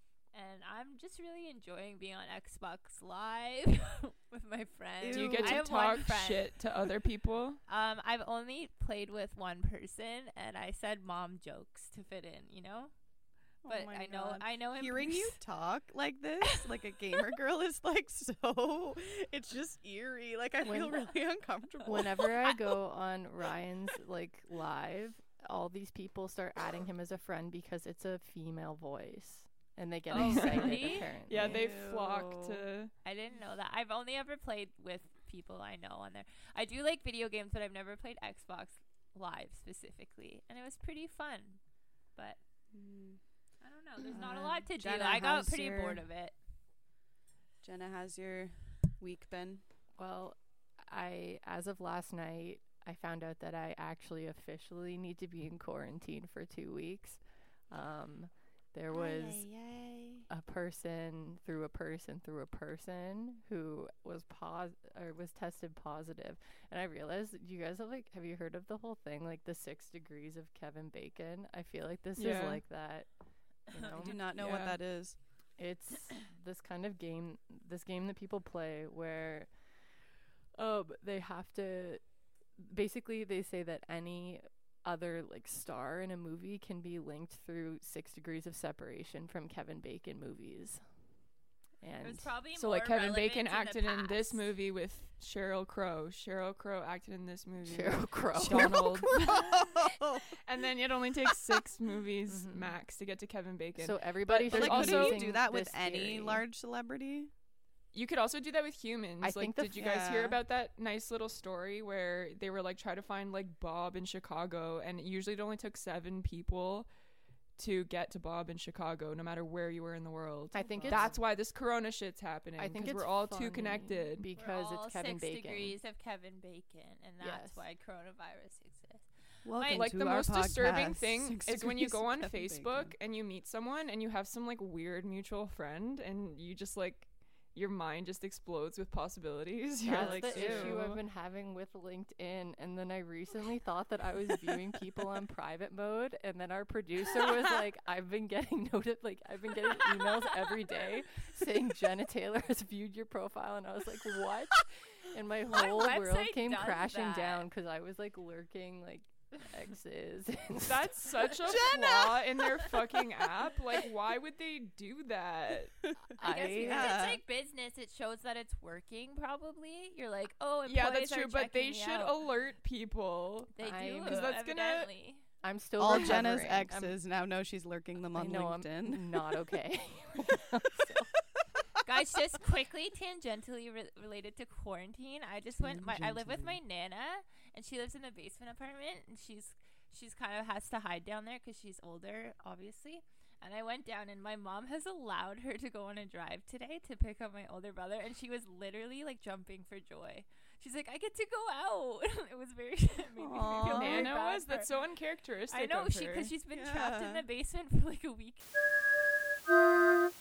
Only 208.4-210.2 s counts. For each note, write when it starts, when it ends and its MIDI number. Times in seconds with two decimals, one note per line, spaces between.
208.54 209.35 74
208.54 209.35 92
209.47 210.04 65
209.47 210.04 76
209.47 210.04 87
209.47 210.04 91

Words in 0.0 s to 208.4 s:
And I'm just really enjoying being on Xbox Live with my friends. Do you get to talk shit to other people? Um, I've only played with one person, and I said mom jokes to fit in. You know, but oh I know God. I know him. Hearing you talk like this, like a gamer girl, is like so. It's just eerie. Like I feel really uncomfortable. Whenever I go on Ryan's like live, all these people start adding him as a friend because it's a female voice, and they get Oh, excited. really? Apparently, Yeah, they flock to. I didn't know that. I've only ever played with people I know on there. I do like video games, but I've never played Xbox Live specifically, and it was pretty fun. But Mm. I don't know. There's not a Uh, lot to do. Jenna, I got how's pretty your- bored of it. Jenna, has your week been? Well, I as of last night, I found out that I actually officially need to be in quarantine for two weeks. Um, there was a person through a person through a person who was pos or was tested positive, and I realized you guys have like have you heard of the whole thing like the six degrees of Kevin Bacon? I feel like this Yeah. is like that. You know? I do not know what that is. it's this kind of game this game that people play where um they have to basically they say that any other like star in a movie can be linked through six degrees of separation from Kevin Bacon movies. It was And probably So, like, Kevin Bacon relevant acted in this movie with Sheryl Crow. Sheryl Crow acted in this movie. Sheryl Crow. Donald. and then it only takes six movies Mhm. max to get to Kevin Bacon. So everybody But should like, be also- you do that with any theory. large celebrity? you could also do that with humans. I like, think the did you guys hear about that nice little story where they were like try to find like Bob in Chicago, and usually it only took seven people to get to Bob in Chicago, no matter where you were in the world. I think it's That's why this Corona shit's happening. I think we're all too connected. because We're all it's Kevin six Bacon. degrees of Kevin Bacon, and that's Yes. why coronavirus exists. Welcome like to the our most disturbing thing is when you go on Facebook Bacon. and you meet someone and you have some like weird mutual friend and you just like your mind just explodes with possibilities. You're That's like, the issue I've been having with LinkedIn. And then I recently thought that I was viewing people on private mode, and then our producer was like, "I've been getting noted, like I've been getting emails every day saying Jenna Taylor has viewed your profile," and I was like, "What?" And my whole world came crashing that? down because I was like lurking like exes. That's such a flaw in their fucking app. Like, why would they do that? I guess I- because Yeah. it's like business, it shows that it's working. Probably you're like, oh, yeah, employees that's are true, but they should out. alert people. They do, 'Cause that's gonna- I'm still All Jenna's recovering. I'm- exes now know she's lurking them I on know LinkedIn. I'm not okay. Guys, just quickly tangentially re- related to quarantine. I just went. My, I live with my nana, and she lives in the basement apartment, and she's she's kind of has to hide down there because she's older, obviously. And I went down, and my mom has allowed her to go on a drive today to pick up my older brother, and she was literally like jumping for joy. She's like, "I get to go out." it was very. it made me Nana was for that's so uncharacteristic. I know of she because she's been trapped in the basement for like a week